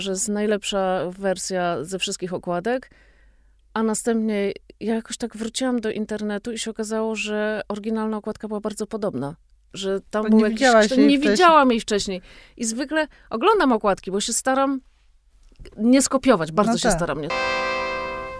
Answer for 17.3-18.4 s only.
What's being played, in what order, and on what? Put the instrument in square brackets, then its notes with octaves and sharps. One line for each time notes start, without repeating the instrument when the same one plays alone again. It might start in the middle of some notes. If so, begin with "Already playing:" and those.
Already playing: [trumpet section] G3 B3 E4 G4 C5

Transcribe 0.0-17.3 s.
że jest najlepsza wersja ze wszystkich okładek. A następnie ja jakoś tak wróciłam do internetu i się okazało, że oryginalna okładka była bardzo podobna. Że tam Bo był nie jakiś... widziałaś nie wcześniej. widziałam jej wcześniej. I zwykle oglądam okładki, bo się staram nie skopiować. Bardzo No się tak. staram nie